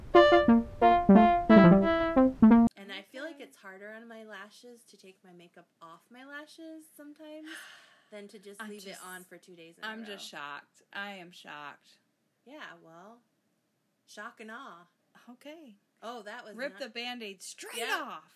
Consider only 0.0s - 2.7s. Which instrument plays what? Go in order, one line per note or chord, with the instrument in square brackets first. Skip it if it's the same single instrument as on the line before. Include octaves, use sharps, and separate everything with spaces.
[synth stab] F4 [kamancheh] D5
[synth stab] F4
A#3
[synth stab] A#3 [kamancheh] F4
[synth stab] G3
[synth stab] A3 [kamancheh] F4
[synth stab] A3 [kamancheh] E4
[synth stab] G3
F3
G3
[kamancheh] E4
[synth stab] C4
A3
A#3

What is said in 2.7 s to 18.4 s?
And I feel like it's harder on my lashes to take my makeup off my lashes sometimes than to just leave just- it on for 2 days I'm just shocked. I am shocked. Yeah, well, shock and awe. Okay. Oh, that was Rip not- the band aid straight Yep, off.